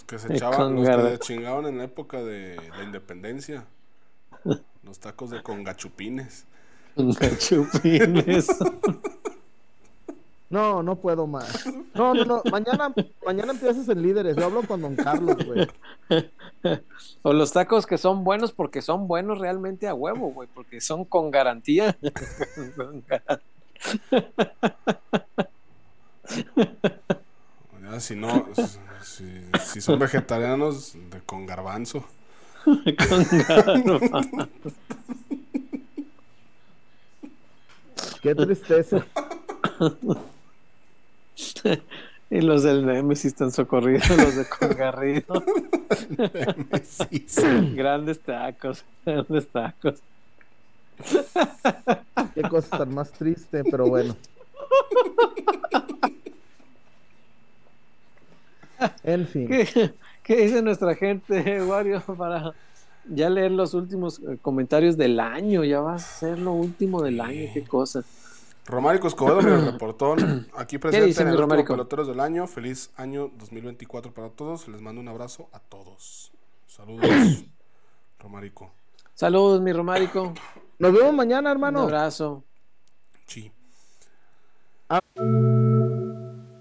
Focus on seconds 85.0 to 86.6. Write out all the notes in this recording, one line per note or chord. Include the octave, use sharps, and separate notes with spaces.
B2 A3 A4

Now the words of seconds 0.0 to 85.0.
que se echaban, los que chingaban en la época de la independencia. Los tacos de congachupines. Chupines. No, no puedo más. No, no, no. Mañana, mañana empiezas en líderes. Yo hablo con don Carlos, güey. O los tacos que son buenos porque son buenos realmente a huevo, güey, porque son con garantía. Ya, si no, si, si son vegetarianos, de con garbanzo. con gar- Qué tristeza. y los del Nemesis están socorridos, los de Congarrido. Grandes tacos, grandes tacos. Qué cosa tan más triste, pero bueno. En fin. ¿Qué, qué dice nuestra gente, Wario, para ya leer los últimos eh, comentarios del año? Ya va a ser lo último del año, qué cosa. Romárico Escobedo, el reportón. Aquí presente dice en el último? Peloteros del año. Feliz año 2024 para todos. Les mando un abrazo a todos. Saludos, Romárico. Saludos, mi Romárico. Nos vemos mañana, Un hermano. abrazo. Sí. A